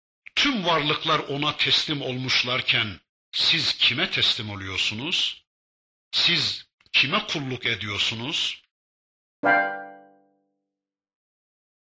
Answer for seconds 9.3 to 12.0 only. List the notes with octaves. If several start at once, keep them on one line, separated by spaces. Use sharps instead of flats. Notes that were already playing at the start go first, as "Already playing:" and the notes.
D4 B4 D5 F5 G5 B5